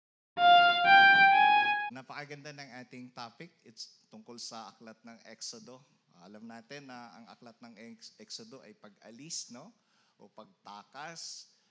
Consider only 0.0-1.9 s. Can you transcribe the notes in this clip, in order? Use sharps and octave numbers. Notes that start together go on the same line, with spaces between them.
F5
G5
G#5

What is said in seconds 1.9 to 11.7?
napakaganda ng ating topic. It's tungkol sa aklat ng Exodo. Ah, alam natin na ang aklat ng Ex- Exodo ay pag-alis, no? O pagtakas.